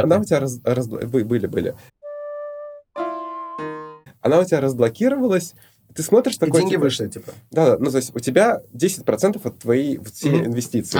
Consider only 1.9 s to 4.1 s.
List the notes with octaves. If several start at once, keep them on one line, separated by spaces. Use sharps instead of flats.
D5
E4 F4 D5 C6
D#3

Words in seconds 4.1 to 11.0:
Она у тебя разблокировалась, ты смотришь И такой... деньги типа, вышли, типа. Да, да, ну, то есть у тебя 10% от твоей всей Мгм. инвестиции.